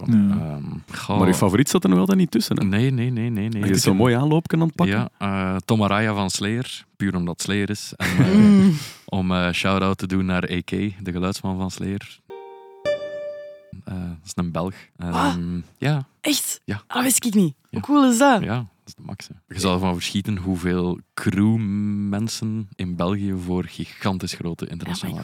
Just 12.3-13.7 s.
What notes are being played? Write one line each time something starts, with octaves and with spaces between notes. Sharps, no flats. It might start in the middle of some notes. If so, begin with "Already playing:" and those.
Already playing: G4 A#4
D5